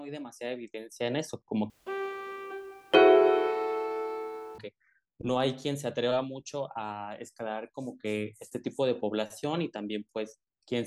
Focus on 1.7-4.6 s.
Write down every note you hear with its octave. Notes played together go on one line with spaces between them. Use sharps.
G4
E4 F#4 G#4 A4 C5 F#5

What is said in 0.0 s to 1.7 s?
hay demasiada evidencia en eso, como